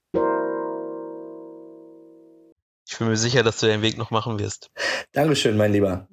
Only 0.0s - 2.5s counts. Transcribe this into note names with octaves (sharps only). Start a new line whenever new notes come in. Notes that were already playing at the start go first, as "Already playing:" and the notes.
E4 F#4 A#4 C5 D5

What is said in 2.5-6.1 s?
ich bin mir sicher, dass du den Weg noch machen wirst. Dankeschön, mein Lieber.